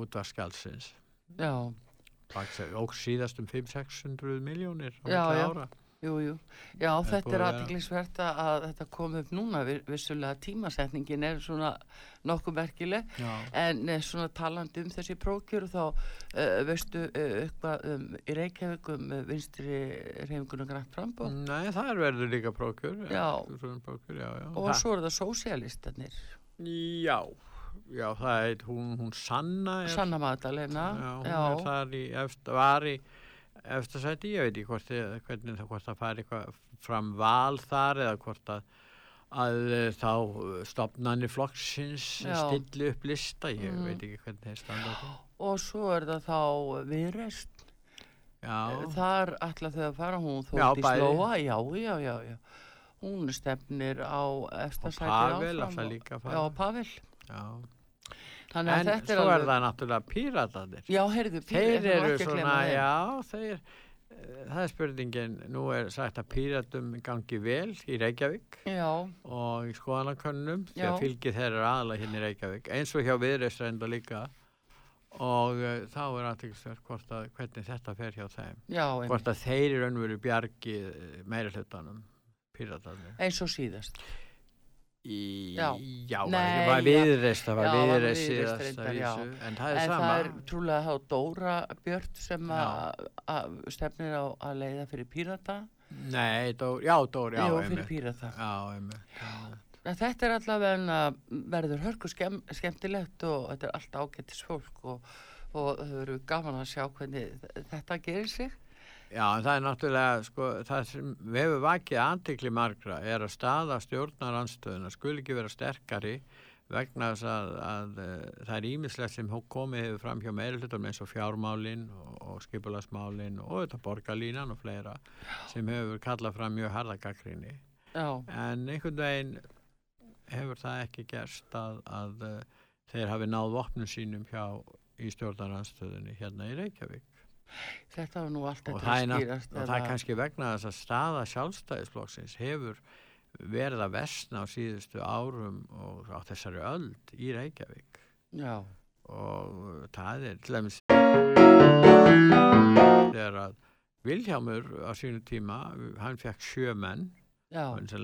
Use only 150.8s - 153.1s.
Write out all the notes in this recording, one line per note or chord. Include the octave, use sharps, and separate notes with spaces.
A#3 C#4
C#3
F#3 A#3 C#4 E4
D3
F#3 A3 D4 F#4
E3
G3 B3
A2
F3 A#3 D#4 F#4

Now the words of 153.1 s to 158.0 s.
þegar að Vilhjámur á sínu tíma hann fekk sjö menn hann sem